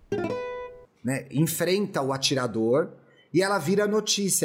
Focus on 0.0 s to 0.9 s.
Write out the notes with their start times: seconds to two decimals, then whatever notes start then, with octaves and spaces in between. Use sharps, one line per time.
0.12 G4
0.18 F4
0.24 E4
0.30 B4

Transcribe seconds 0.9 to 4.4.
né? Enfrenta o atirador e ela vira notícia.